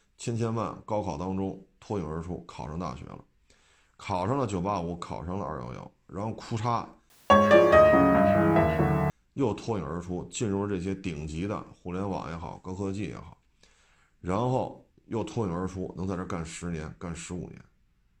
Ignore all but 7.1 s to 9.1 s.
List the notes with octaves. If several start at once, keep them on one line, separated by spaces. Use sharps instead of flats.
G#2 C#5
F3 G#3 D5
D2 D#5
C#3 F#3
G2
E3 G#3
D#2 E5
D3 F#3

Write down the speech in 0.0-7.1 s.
千千万高考当中脱颖而出，考上大学了，考上了九八五，考上了二幺幺，然后哭嚓